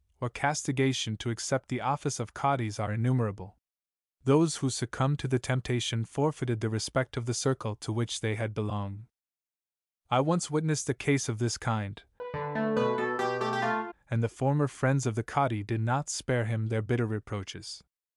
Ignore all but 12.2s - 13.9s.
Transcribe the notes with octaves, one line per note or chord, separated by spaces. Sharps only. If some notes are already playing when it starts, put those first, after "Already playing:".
Already playing: B4
D3
A3
B2 B4
B2 A4
B2 G4
A3 G4
G4
A3 F4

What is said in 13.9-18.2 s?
and the former friends of the Qadi did not spare him their bitter reproaches.